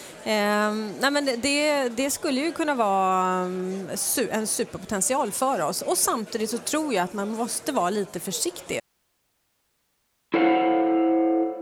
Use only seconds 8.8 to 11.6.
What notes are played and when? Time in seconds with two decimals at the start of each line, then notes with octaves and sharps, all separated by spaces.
10.34 E4 A4 C5 C#5 F5 F#5